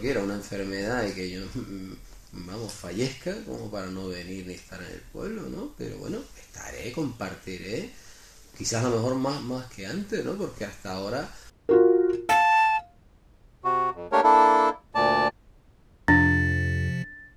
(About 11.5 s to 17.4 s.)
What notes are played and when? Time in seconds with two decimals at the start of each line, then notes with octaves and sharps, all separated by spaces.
11.69 F4 F#4 A#4
12.29 F5 A5
13.64 C3 F#4
13.95 F2
14.12 A3 A#3 D4 G4 A#4 C#5
14.24 A#3 D4 E4 A4
14.95 D2 A#2 D5 A5
16.08 F2 C3 F3 D4 A6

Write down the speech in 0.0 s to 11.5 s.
quiera, una enfermedad y que yo, vamos, fallezca como para no venir ni estar en el pueblo, ¿no? Pero bueno, estaré, compartiré, quizás a lo mejor más, más que antes, ¿no? Porque hasta ahora,